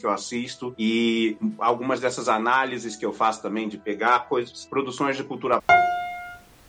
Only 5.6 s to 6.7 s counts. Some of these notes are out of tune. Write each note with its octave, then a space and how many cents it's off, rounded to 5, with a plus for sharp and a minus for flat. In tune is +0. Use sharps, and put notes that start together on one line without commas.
F5 +25